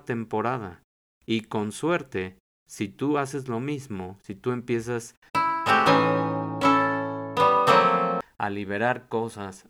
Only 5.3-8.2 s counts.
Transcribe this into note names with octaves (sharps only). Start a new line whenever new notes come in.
E4
G#3 A3 C4 F#4 G4
A2 E3 C#4 D#4 G#5
C#4 E4 A4
G3 B3
F3 F#3 A3 A#3 C4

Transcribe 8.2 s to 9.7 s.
a liberar cosas,